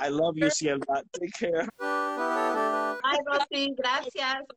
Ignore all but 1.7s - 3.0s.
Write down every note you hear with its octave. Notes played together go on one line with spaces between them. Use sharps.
D4 G4 B4
B3 E4 G4 B4
B4
A4 C#5
B4
A3 D4 G4 A4
B4